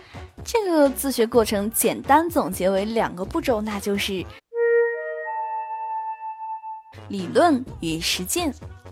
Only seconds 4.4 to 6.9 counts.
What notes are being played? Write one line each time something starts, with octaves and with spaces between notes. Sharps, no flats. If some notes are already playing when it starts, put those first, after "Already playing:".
A#4
D#5
A5
A5